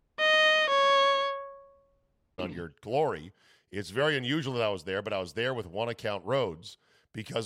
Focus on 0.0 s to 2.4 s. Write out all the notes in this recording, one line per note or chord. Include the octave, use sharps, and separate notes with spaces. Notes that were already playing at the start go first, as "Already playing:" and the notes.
D#5
C#5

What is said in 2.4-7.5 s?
on your glory. It's very unusual that I was there, but I was there with one account roads because